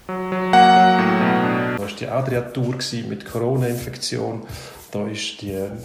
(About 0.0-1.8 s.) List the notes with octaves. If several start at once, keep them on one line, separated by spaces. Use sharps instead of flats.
F#3
F#3
A#3 F#5
F#3
A2
B2
D4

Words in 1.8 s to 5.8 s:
Da war die Adria-Tour mit Corona-Infektion da war die,